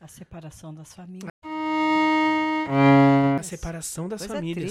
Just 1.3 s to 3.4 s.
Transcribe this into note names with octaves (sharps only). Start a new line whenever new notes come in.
D#4
C#3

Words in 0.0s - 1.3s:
A separação das famílias.